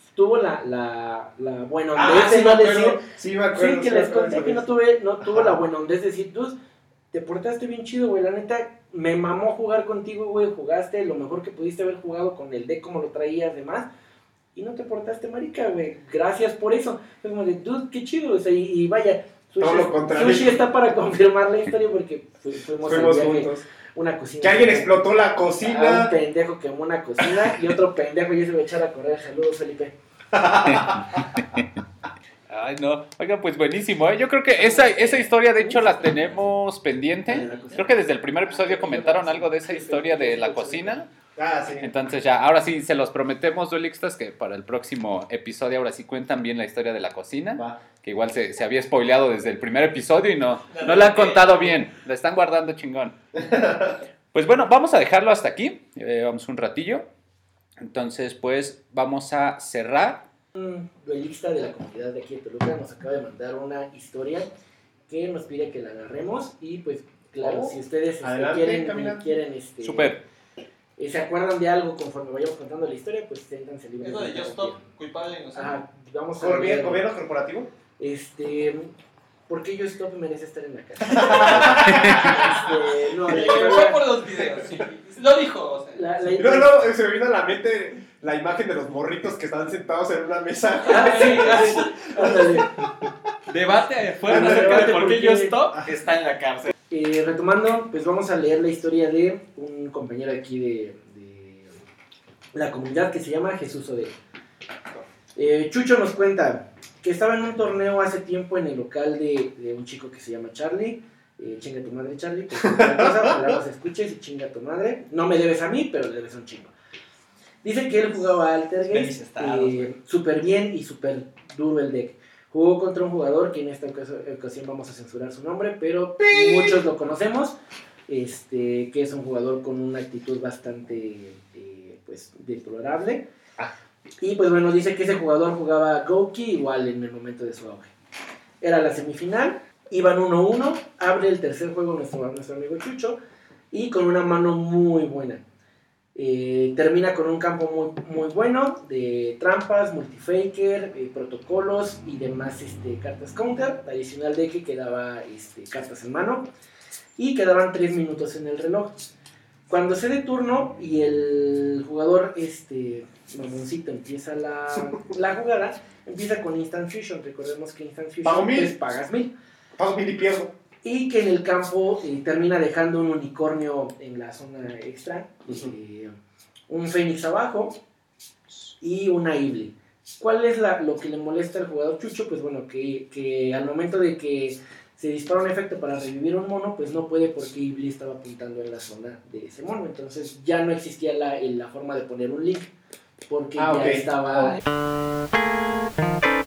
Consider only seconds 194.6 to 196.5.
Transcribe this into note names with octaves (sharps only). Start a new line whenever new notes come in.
D3
A3 A#3 G#4
D#3 F3
C#4 D#4 A4 B4 C5 D5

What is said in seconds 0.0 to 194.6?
tuvo la, la, la buena Ah, de sí no acuerdo. decir, Sí, me acuerdo. Sí, que sí les conté de que no tuve, no tuvo Ajá. la buena es decir, tú te portaste bien chido, güey, la neta, me mamó jugar contigo, güey, jugaste lo mejor que pudiste haber jugado con el deck como lo traías, demás, y no te portaste marica, güey, gracias por eso, fue como de, dude, qué chido, o sea, y, y vaya, Todo Sushi, lo contrario. Sushi está para confirmar la historia porque fu- fuimos, Fuimos viaje, juntos. una cocina. Que alguien explotó la cocina. un pendejo quemó una cocina y otro pendejo ya se va a echar a correr. Saludos, Felipe. Ay, no. Oiga, pues buenísimo. ¿eh? Yo creo que esa, esa historia, de hecho, la tenemos pendiente. Creo que desde el primer episodio comentaron algo de esa historia de la cocina. Ah, sí. Entonces ya, ahora sí, se los prometemos, Duelixtas, que para el próximo episodio ahora sí cuentan bien la historia de la cocina. Va. Que igual se, se había spoileado desde el primer episodio y no, no la han contado bien. La están guardando chingón. Pues bueno, vamos a dejarlo hasta aquí. Eh, vamos un ratillo. Entonces, pues vamos a cerrar. Un duelista de la comunidad de aquí de Toluca nos acaba de mandar una historia que nos pide que la agarremos y pues claro, Oh, si ustedes este, adelante, quieren, quieren este, Super. eh, se acuerdan de algo conforme vayamos contando la historia, pues siéntanse libres. Eso de de Just Stop, culpable e inocente. Ajá, vamos a ¿Gobierno, ver, gobierno corporativo? Este, ¿por qué yo Stop merece estar en la casa? Este, no, Eh, la- fue por los videos, sí. Lo dijo, o sea. la- la- Y luego no, se me vino a la mente la imagen de los morritos que están sentados en una mesa. Ah, sí, sí. Debate fuerte acerca de por qué qué- Yo Stop está en la cárcel. Eh, retomando, pues vamos a leer la historia de un compañero aquí de, de la comunidad que se llama Jesús Odeo. Eh, Chucho nos cuenta que estaba en un torneo hace tiempo en el local de, de un chico que se llama Charlie. Eh, chinga tu madre, Charlie. Pues, cosa, ojalá nos escuches y chinga tu madre. No me debes a mí, pero le debes un chingo. Dice que él jugaba Altergeist eh, súper bien y súper duro el deck. Jugó contra un jugador que en esta ocasión vamos a censurar su nombre, pero muchos lo conocemos, este, que es un jugador con una actitud bastante eh, pues, deplorable. Ah. Y pues bueno, dice que ese jugador jugaba Goki igual en el momento de su auge. Era la semifinal, iban 1-1, abre el tercer juego nuestro, nuestro amigo Chucho, y con una mano muy buena. Eh, termina con un campo muy, muy bueno de trampas, multifaker, eh, protocolos y demás este, cartas counter. Adicional de que quedaba este, cartas en mano y quedaban 3 minutos en el reloj. Cuando se de turno y el jugador, este, mamoncito, empieza la, la jugada, empieza con Instant Fusion. Recordemos que Instant Fusion Pago mil. pagas mil Pago mil y pierdo. y que en el campo eh, termina dejando un unicornio en la zona extra, eh, un fénix abajo y una Ibli. ¿Cuál es la, lo que le molesta al jugador Chucho? Pues bueno, que, que al momento de que se dispara un efecto para revivir un mono, pues no puede porque Ibli estaba apuntando en la zona de ese mono. Entonces ya no existía la, la forma de poner un link porque Ah, ya estaba Ok.